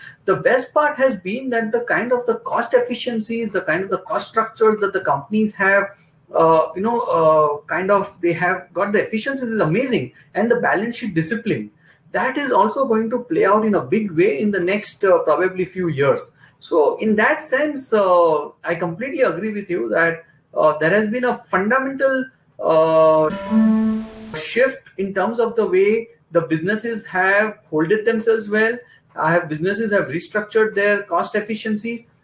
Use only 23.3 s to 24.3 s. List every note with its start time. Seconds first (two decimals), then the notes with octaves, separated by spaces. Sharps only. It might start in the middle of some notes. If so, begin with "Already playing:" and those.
Already playing: G3
23.47 A3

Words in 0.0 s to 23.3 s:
the best part has been that the kind of the cost efficiencies, the kind of the cost structures that the companies have, uh, you know, uh, kind of they have got the efficiencies is amazing, and the balance sheet discipline that is also going to play out in a big way in the next uh, probably few years. So in that sense, uh, I completely agree with you that uh, there has been a fundamental uh,